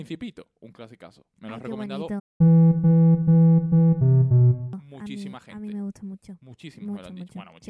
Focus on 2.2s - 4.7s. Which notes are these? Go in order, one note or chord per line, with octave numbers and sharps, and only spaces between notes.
E3
E3
E3
E3
C3
B2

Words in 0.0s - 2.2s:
Principito, un clasicazo. Me lo Ay, han qué recomendado bonito.